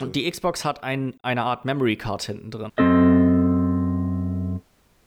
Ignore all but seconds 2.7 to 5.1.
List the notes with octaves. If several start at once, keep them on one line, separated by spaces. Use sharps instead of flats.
F#2 G3 C4 A4 D#5